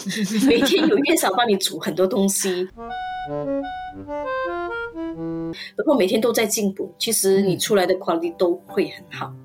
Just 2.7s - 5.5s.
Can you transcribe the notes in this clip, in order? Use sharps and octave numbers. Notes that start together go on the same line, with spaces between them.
A#3
F#5
D3
C#4
F#5
G2
D4
C5
F4
A#4
E4
E3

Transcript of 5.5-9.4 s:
然后每天都在进步。其实你出来的 quality 都会很好。